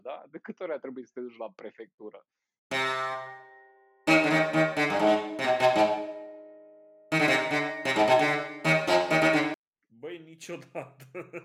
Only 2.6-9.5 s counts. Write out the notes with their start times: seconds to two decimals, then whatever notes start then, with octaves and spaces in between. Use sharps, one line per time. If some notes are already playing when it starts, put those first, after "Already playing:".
2.71 C3
4.07 D#2 D#3
4.24 D3
4.31 D#2 D#3
4.53 D#2 D#3
4.77 D3
4.90 G2
4.99 G#2
5.39 C3
5.44 B2
5.60 B2
5.76 G#2
7.12 D#3
7.19 D3
7.28 C3
7.51 D3
7.85 C3
7.96 G#2
8.08 B2
8.19 D3
8.64 D#2 D#3
8.87 F2 F3
9.11 D#2 D#3
9.22 D#2 D#3
9.33 D3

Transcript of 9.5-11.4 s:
Băi, niciodată.